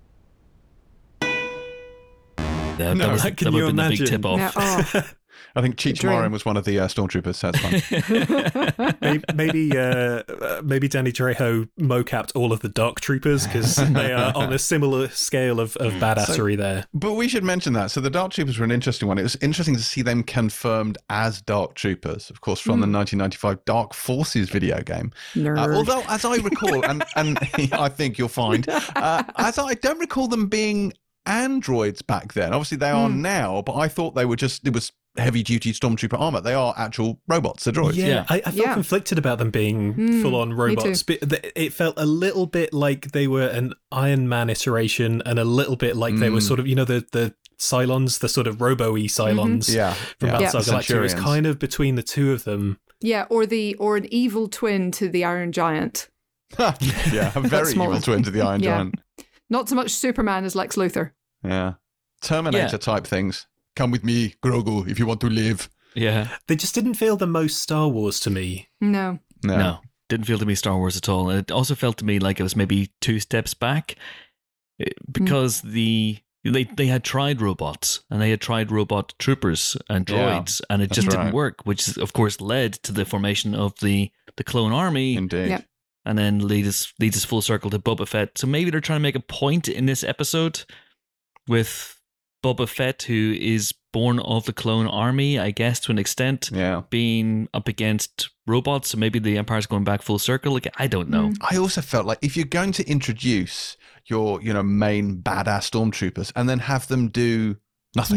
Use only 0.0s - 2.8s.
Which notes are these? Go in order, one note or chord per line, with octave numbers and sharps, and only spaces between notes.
B4
D#2